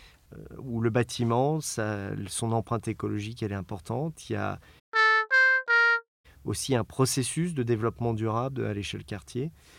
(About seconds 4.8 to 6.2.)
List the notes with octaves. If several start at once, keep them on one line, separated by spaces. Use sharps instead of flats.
A4
C5
A#4